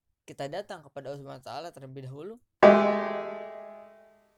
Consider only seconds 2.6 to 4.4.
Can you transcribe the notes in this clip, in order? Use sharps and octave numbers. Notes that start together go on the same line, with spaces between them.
G#3 A3 G4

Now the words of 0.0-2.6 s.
kita datang kepada Allah taala terlebih dahulu